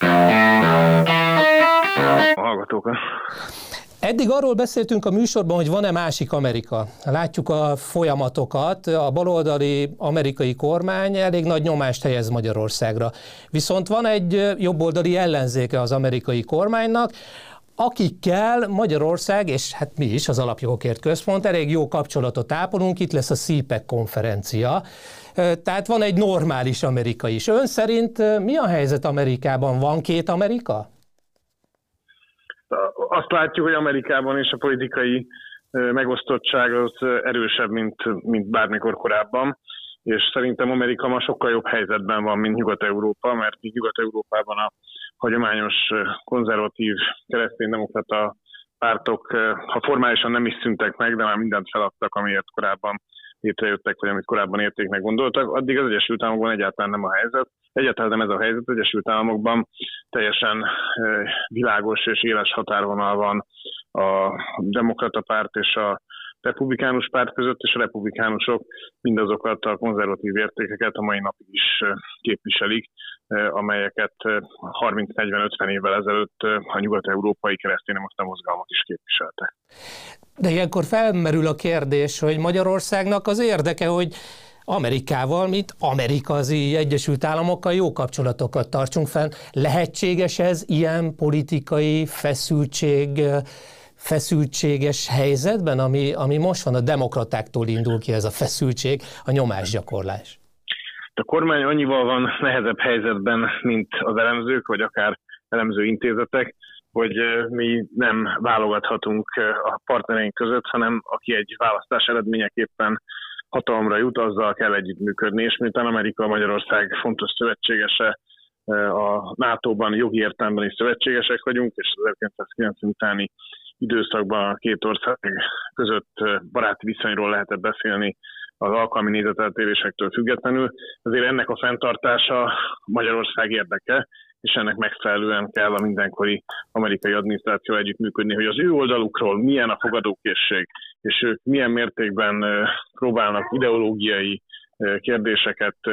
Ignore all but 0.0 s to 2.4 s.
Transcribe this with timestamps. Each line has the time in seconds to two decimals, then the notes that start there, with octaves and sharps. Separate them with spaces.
0.03 F2
0.28 A2
0.62 E2
1.08 E3
1.37 D#4
1.61 E4
1.84 G4
1.97 C#2
2.19 D#4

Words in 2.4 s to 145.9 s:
a hallgatókat! Eddig arról beszéltünk a műsorban, hogy van-e másik Amerika. Látjuk a folyamatokat, a baloldali amerikai kormány elég nagy nyomást helyez Magyarországra. Viszont van egy jobboldali ellenzéke az amerikai kormánynak, akikkel Magyarország, és hát mi is, az Alapjogokért Központ, elég jó kapcsolatot ápolunk, itt lesz a CPEC konferencia, tehát van egy normális Amerika is. Ön szerint mi a helyzet Amerikában? Van két Amerika? Azt látjuk, hogy Amerikában is a politikai megosztottság az erősebb, mint, mint bármikor korábban és szerintem Amerika ma sokkal jobb helyzetben van, mint Nyugat-Európa, mert Nyugat-Európában a hagyományos konzervatív kereszténydemokrata pártok, ha formálisan nem is szüntek meg, de már mindent feladtak, amiért korábban létrejöttek, vagy amit korábban értéknek gondoltak, addig az Egyesült Államokban egyáltalán nem a helyzet. Egyáltalán nem ez a helyzet, az Egyesült Államokban teljesen világos és éles határvonal van a demokrata párt és a republikánus párt között, és a republikánusok mindazokat a konzervatív értékeket a mai napig is képviselik, amelyeket 30-40-50 évvel ezelőtt a nyugat-európai kereszténydemokrata mozgalmak is képviseltek. De ilyenkor felmerül a kérdés, hogy Magyarországnak az érdeke, hogy Amerikával, mint amerikazi Egyesült Államokkal jó kapcsolatokat tartsunk fenn. Lehetséges ez ilyen politikai feszültség feszültséges helyzetben, ami, ami most van, a demokratáktól indul ki ez a feszültség, a nyomásgyakorlás? A kormány annyival van nehezebb helyzetben, mint az elemzők, vagy akár elemző intézetek, hogy mi nem válogathatunk a partnereink között, hanem aki egy választás eredményeképpen hatalomra jut, azzal kell együttműködni, és miután Amerika Magyarország fontos szövetségese, a NATO-ban jogi értelemben is szövetségesek vagyunk, és az 1990 utáni időszakban a két ország között baráti viszonyról lehetett beszélni az alkalmi nézeteltérésektől függetlenül. Azért ennek a fenntartása Magyarország érdeke, és ennek megfelelően kell a mindenkori amerikai adminisztráció együttműködni, hogy az ő oldalukról milyen a fogadókészség, és ők milyen mértékben próbálnak ideológiai kérdéseket